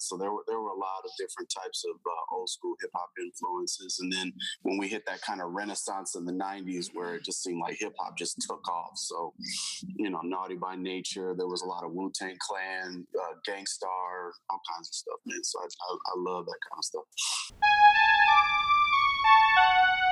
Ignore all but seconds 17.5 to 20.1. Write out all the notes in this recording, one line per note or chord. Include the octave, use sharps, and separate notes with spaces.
G#5
A5
D6
C#6
A5
F#5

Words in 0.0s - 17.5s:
So there were there were a lot of different types of uh, old school hip hop influences. And then when we hit that kind of renaissance in the '90s, where it just seemed like hip hop just took off. So you know, Naughty by Nature, there was a lot of Wu Tang Clan, uh, Gang Starr, all kinds of stuff, man. So I, I, I love that kind of stuff.